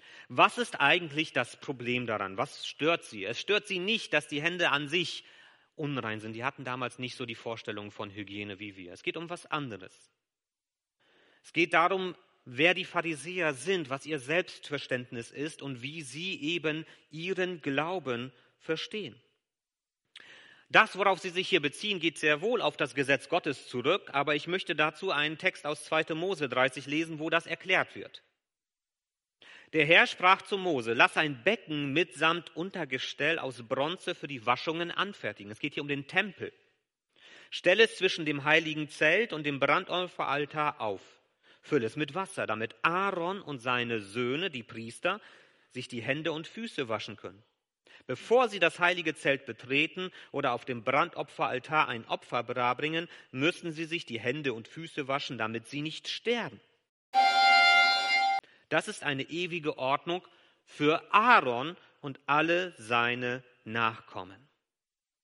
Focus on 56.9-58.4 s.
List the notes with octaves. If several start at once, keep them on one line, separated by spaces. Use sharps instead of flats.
F5 G5